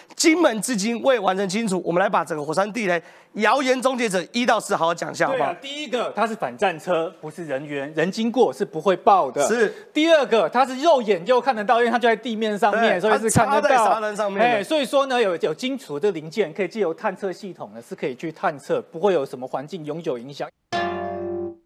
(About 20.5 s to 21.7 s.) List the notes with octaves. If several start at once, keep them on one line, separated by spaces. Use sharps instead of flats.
F#2 G3 F4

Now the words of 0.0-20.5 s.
金门至今未完成清除。我们来把整个火山地雷谣言终结者一到四好好讲一下，好不好啊？，第一个它是反战车，不是人员，人经过是不会爆的。是。第二个，它是肉眼就看得到，因为它就在地面上面，所以是看得到。在沙滩上面的哎，所以说呢，有有金属的零件可以借由探测系统呢，是可以去探测，不会有什么环境永久影响。